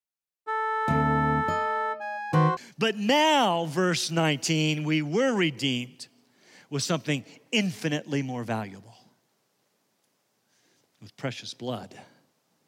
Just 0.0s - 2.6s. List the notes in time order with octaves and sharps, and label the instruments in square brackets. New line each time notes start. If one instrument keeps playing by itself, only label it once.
[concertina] A4
[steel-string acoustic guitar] D2 C4
D#5
[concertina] G#5
[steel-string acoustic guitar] D#3 B4 [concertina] F#4 C5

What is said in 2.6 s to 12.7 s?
But now, verse 19, we were redeemed with something infinitely more valuable with precious blood